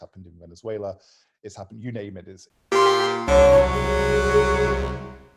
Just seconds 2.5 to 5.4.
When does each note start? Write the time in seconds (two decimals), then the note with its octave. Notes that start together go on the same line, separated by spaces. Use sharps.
2.72 A#2 G4 C6
3.28 C2 D3 C#5
3.52 F#3
3.74 G#4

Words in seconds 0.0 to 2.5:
happened in Venezuela, it's happened. You name it, it's